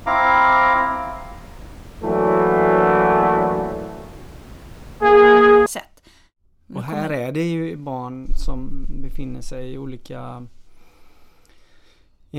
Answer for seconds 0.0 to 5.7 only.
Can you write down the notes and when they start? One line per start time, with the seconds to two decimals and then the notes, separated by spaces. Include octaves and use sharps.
0.06 C4 E4 F5 A#5 D6
2.02 E3 F#3 A3 A#3 D4
5.02 A#3 G#4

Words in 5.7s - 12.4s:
sätt. Nu Och kommer- här är det ju barn som befinner sig i olika i